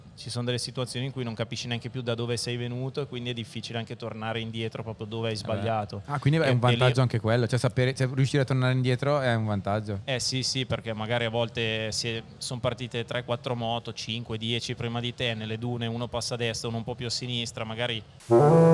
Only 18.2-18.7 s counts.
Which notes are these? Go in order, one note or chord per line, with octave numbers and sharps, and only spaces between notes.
A#2
D3
E3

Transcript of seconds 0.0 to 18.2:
ci sono delle situazioni in cui non capisci neanche più da dove sei venuto e quindi è difficile anche tornare indietro proprio dove hai sbagliato. Ah, quindi è E- un vantaggio lì- anche quello, cioè sapere, cioè riuscire a tornare indietro è un vantaggio. Eh sì, sì, perché magari a volte sono partite 3-4 moto, 5, 10 prima di te, nelle dune uno passa a destra, uno un po' più a sinistra, magari